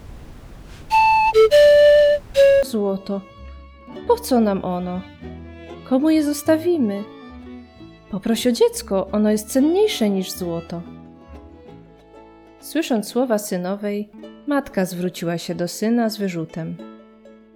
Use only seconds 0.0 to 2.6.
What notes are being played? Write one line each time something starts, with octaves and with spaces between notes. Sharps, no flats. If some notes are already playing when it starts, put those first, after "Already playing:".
A5
A4
D5
C#5